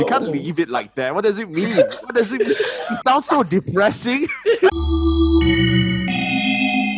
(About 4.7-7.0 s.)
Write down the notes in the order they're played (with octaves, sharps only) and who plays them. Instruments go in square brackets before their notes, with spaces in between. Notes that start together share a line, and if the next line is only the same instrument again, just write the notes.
[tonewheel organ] D2 E4
B2 F#3
G#3 C4 F#5